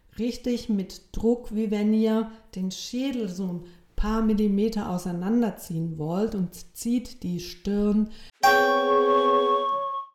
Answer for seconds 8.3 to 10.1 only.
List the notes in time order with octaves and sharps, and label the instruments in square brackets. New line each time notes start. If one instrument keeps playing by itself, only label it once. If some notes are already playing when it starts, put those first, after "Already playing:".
[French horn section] B3 C4 G#4 [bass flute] C#5 [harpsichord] G5 [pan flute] C#6